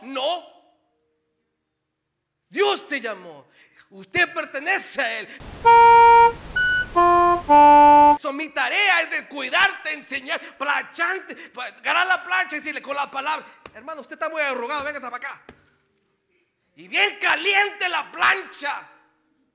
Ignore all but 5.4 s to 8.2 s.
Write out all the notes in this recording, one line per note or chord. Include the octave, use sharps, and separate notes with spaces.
A#4
F#6
F4
D4